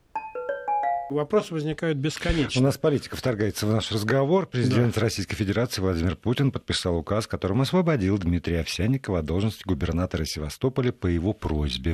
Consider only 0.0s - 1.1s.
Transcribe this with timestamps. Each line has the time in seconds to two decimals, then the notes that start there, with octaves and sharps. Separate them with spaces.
0.16 A5
0.35 B4
0.49 C#5
0.68 G#5
0.83 F5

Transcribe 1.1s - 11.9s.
Вопросы возникают бесконечно. У нас политика вторгается наш разговор. Президент да. Российской Федерации Владимир Путин подписал указ, которым освободил Дмитрия Овсянникова от должности губернатора Севастополя по его просьбе.